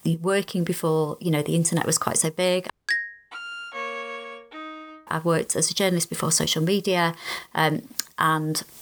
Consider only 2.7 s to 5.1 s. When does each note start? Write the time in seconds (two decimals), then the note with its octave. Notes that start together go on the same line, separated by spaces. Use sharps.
2.89 G#6 A#6
3.31 F6
3.73 A#3 C#5
4.51 D#4